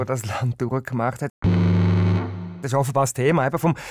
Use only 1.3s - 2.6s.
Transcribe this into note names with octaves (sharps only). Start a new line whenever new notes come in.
G2 F3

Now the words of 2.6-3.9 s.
Das ist offenbar das Thema eben vom